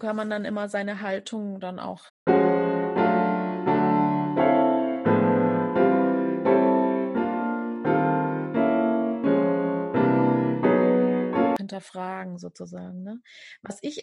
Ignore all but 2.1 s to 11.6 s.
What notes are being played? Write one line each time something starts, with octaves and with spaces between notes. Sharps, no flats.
F3 G#3 C#4 F#4
F#3 A3 D4 F4
D3 F#3 A3 D4
C4 E4 A4 C#5 F5
A2 F3 G#3 B3 D4
E3 G3 C4 F4
G3 C4 E4 A4 C#5
A#3 D4 F4
D#3 G3 C4 F4 A4
A#3 C#4 E4 A4
F3 G#3 C#4
C3 E3 G3 A#3 D4
F#3 B3 D#4 G#4 C#5
A#3 C#4 F4 A4 C#5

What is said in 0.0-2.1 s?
kann man dann immer seine Haltung dann auch